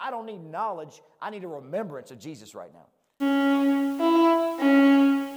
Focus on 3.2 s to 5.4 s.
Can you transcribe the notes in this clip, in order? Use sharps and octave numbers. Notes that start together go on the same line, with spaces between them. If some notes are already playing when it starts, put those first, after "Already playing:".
Already playing: C#4
E4
C#4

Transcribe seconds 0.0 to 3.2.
I don't need knowledge. I need a remembrance of Jesus right now.